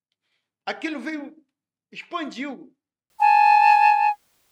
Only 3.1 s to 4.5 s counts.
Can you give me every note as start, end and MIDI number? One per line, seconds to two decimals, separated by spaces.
3.19 4.08 80
3.19 4.08 81